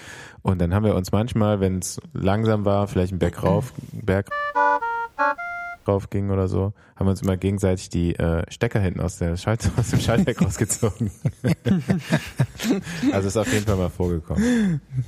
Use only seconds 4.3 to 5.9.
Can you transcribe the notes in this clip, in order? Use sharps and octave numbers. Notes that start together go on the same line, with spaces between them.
D5
D4 B4
A#4
C#4 D4 G#5
F5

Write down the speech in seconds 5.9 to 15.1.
rauf ging oder so, haben wir uns immer gegenseitig die äh, Stecker hinten aus, der Schalt aus dem Schaltwerk rausgezogen. also ist auf jeden Fall mal vorgekommen.